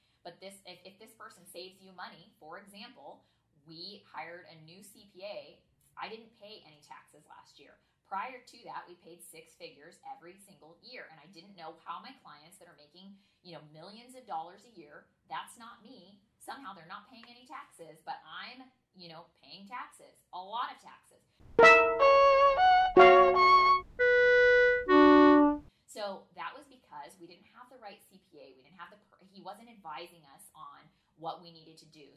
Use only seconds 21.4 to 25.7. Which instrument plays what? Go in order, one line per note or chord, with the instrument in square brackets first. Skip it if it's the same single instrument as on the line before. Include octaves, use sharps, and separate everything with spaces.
[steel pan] A#4 E5
[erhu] C#5
F#5
[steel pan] F#4 F5 [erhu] C#5
[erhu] C#6
[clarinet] B4
[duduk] D4 [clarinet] F#4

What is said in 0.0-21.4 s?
but this if, if this person saves you money, for example, we hired a new CPA. I didn't pay any taxes last year. Prior to that, we paid six figures every single year, and I didn't know how my clients that are making, you know, millions of dollars a year, that's not me. Somehow they're not paying any taxes, but I'm, you know, paying taxes, a lot of taxes.